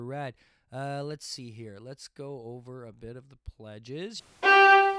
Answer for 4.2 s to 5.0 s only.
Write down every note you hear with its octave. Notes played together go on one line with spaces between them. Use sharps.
G4